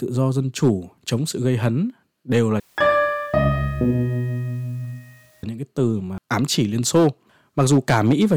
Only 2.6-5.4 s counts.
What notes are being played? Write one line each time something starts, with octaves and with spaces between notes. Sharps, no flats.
D5 G#6
C#2 D#5
B2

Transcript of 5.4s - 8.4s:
những cái từ mà ám chỉ Liên Xô. Mặc dù cả Mỹ và